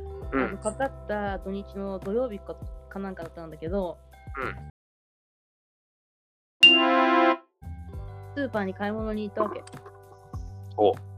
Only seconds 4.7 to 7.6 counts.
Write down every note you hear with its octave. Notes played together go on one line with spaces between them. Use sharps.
C4 E4 F4 F7